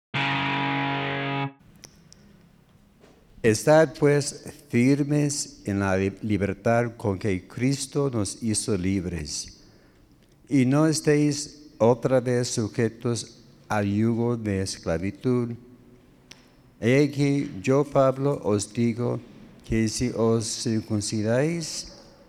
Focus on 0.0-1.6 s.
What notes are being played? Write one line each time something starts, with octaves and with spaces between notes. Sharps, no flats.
C#3 A#4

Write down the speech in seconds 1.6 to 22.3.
Estad pues firmes en la libertad con que Cristo nos hizo libres, y no estéis otra vez sujetos al yugo de esclavitud. He aquí yo, Pablo, os digo que si os circuncidáis,